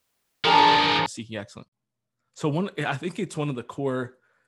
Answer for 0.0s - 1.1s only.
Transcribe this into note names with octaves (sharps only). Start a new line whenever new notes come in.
E3 F3 D4 G#4 A#4